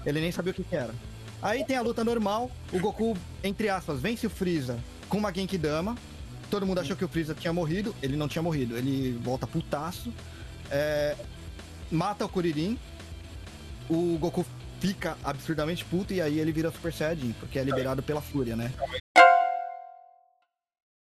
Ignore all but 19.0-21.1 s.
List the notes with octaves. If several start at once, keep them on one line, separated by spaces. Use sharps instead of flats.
C5 F5 F#5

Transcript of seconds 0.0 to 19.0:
ele nem sabia o que, que era. Aí tem a luta normal, o Goku, entre aspas, vence o Freeza com uma Genkidama. Todo mundo achou que o Freeza tinha morrido, ele não tinha morrido. Ele volta putaço, é, mata o Kuririn, o Goku fica absurdamente puto e aí ele vira Super Saiyajin, porque é liberado pela fúria, né?